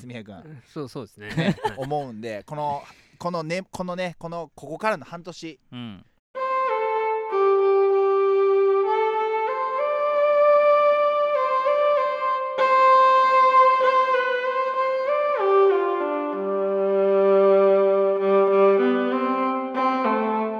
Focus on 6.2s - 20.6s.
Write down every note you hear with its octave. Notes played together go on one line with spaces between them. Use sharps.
C5
A4
G4
G4
G4
A4
A4
C5
D5
C5
D5
C5
C5
C5
B4
C5
C5
D5
G4
F4
D4
G3
G3
G3
B3
C4
C4
A3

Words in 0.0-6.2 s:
すみへい君そうそうですね思うんでこのこのねこのねこのここからの半年うん